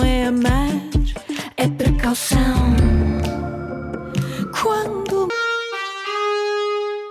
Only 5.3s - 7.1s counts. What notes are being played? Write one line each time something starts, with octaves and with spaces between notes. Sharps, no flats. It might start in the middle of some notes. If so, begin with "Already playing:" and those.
Already playing: A#4
G4
G#4